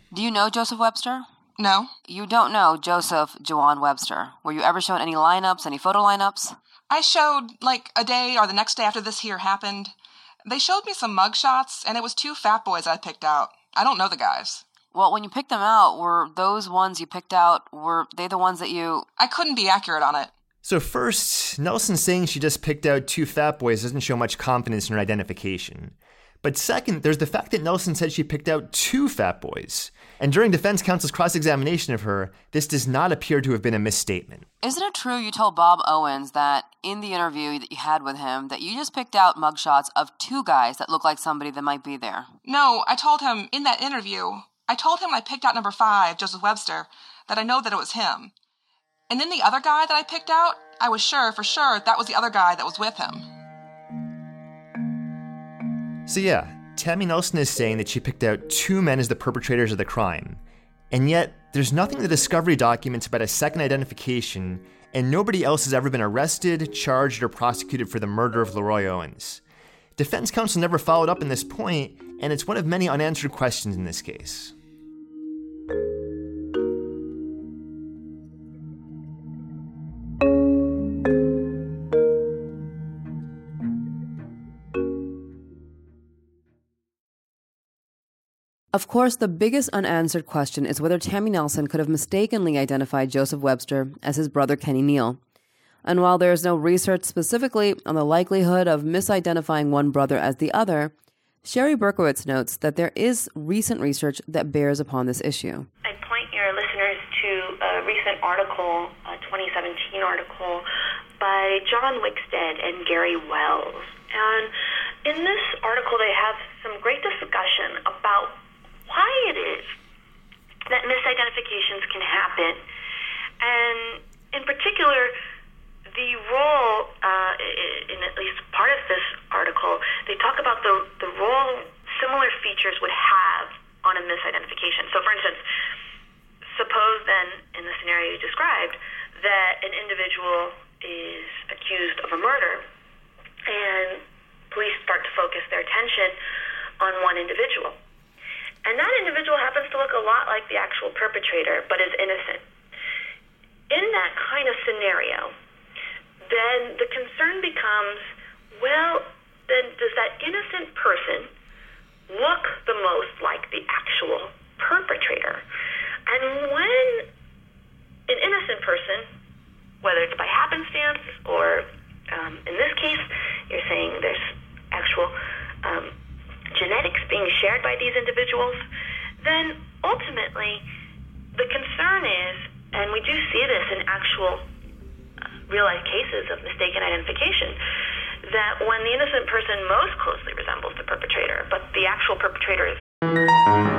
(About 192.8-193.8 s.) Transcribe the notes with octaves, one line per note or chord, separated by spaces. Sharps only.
E3
A#6
A#5
G#2
A1